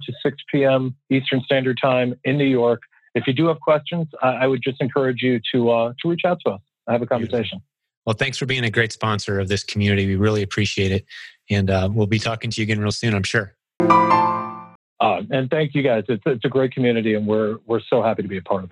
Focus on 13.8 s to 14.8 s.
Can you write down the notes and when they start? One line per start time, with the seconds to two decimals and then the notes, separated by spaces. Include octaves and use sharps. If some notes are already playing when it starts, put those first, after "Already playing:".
Already playing: A2 F3
13.90 B5 D6
14.10 A5 C6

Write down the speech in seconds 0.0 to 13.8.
to 6 p.m. Eastern Standard Time in New York. If you do have questions, I, I would just encourage you to, uh, to reach out to us. Have a conversation. Well, thanks for being a great sponsor of this community. We really appreciate it. And uh, we'll be talking to you again real soon, I'm sure.